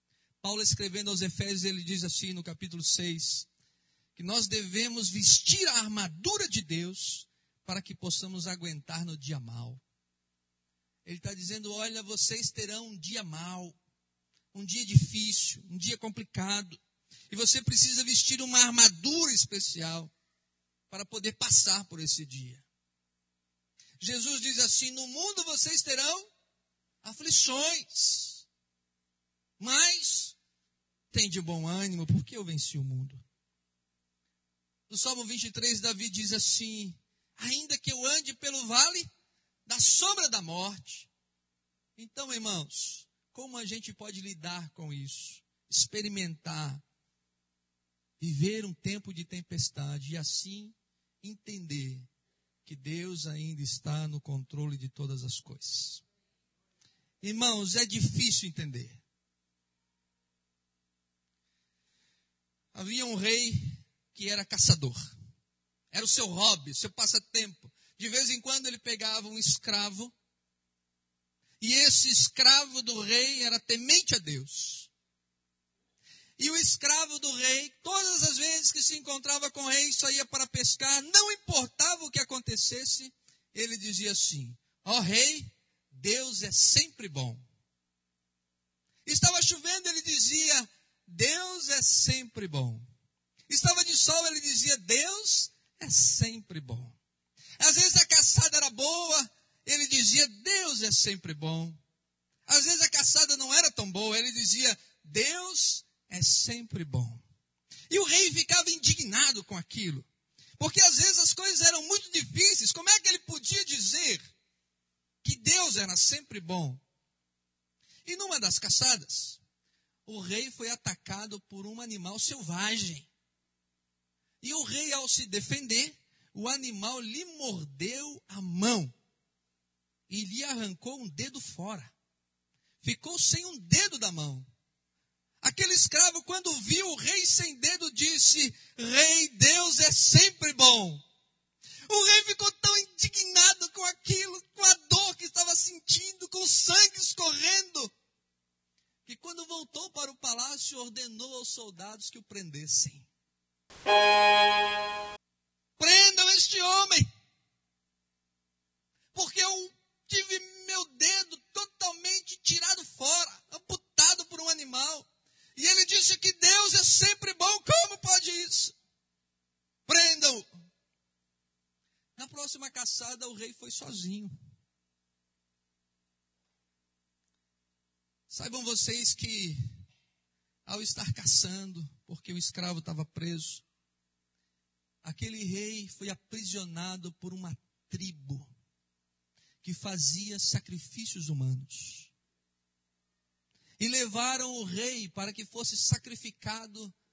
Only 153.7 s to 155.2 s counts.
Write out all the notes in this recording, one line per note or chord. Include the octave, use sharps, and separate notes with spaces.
G#3 G#5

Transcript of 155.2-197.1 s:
Prendam este homem, porque eu tive meu dedo totalmente tirado fora, amputado por um animal. E ele disse que Deus é sempre bom. Como pode isso? Prendam-o. Na próxima caçada, o rei foi sozinho. Saibam vocês que, ao estar caçando, porque o escravo estava preso, aquele rei foi aprisionado por uma tribo que fazia sacrifícios humanos e levaram o rei para que fosse sacrificado